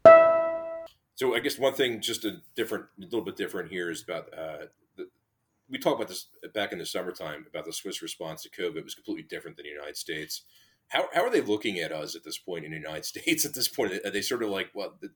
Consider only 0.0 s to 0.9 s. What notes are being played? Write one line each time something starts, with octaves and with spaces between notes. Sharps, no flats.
E5